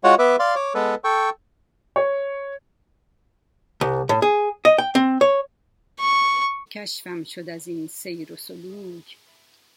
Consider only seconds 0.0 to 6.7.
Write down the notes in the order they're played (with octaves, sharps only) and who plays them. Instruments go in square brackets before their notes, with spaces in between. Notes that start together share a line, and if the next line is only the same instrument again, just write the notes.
[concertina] G#3 F4 F#4 C#5 F#5
B3 B4 E5 D6
D5 F5 C6
C#5 D6
G#3 B3 A4 B4
A4 G5 C#6
[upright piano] C#5
[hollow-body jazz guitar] C2
A2
G#4
D#5
G5
C4
C#5
[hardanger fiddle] C#6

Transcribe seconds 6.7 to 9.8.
کشفم شد از این سیر و سلوک